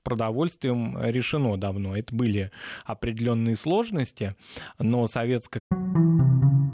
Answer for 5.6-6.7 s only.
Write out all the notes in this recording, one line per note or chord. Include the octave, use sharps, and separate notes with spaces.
F#3
E3
C3
C#3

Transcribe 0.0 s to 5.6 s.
продовольствием решено давно. Это были определенные сложности, но советское